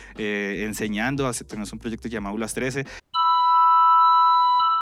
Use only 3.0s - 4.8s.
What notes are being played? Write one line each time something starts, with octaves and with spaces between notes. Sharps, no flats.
B5 E6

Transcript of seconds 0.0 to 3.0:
eh, enseñando, tenemos un proyecto llamado Las 13